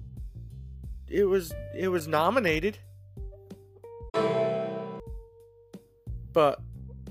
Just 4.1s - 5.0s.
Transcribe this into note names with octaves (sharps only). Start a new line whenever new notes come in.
C2 A2 E3 C4 A4